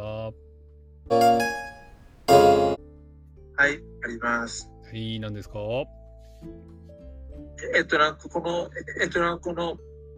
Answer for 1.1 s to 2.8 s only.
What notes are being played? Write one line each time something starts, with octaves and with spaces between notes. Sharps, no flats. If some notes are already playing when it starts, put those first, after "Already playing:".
Already playing: A#2 A#3 C#4
F5
G#5
F2 C#3 G#3 F5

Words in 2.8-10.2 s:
はい、あります。い。何ですか？えっと、なんかこの、えっと、なんかこの、